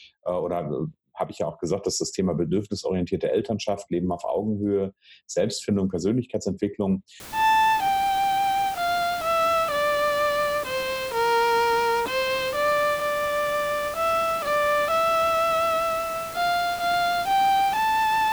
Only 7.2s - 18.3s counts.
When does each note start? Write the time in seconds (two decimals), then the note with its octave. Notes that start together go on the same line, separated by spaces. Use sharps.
7.36 A5
7.83 G5
8.77 F5
9.24 E5
9.71 D5
10.66 C5
11.14 A#4
12.09 C5
12.55 D5
13.02 D5
13.97 E5
14.45 D5
14.92 E5
16.35 F5
16.81 F5
17.29 G5
17.76 A5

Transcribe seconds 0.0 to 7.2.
äh, oder habe ich ja auch gesagt, dass das Thema bedürfnisorientierte Elternschaft, Leben auf Augenhöhe, Selbstfindung, Persönlichkeitsentwicklung,